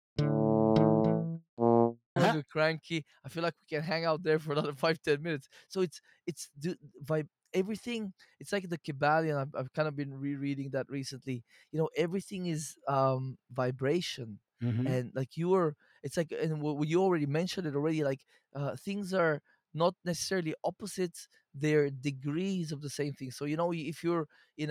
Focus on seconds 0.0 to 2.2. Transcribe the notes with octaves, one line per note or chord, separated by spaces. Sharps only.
A2 D3
D#3
E3
A#2